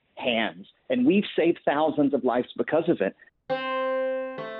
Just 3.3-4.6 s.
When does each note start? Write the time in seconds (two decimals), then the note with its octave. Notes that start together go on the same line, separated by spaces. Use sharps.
3.50 C4
4.38 A3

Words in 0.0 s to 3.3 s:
hands. And we've saved thousands of lives because of it.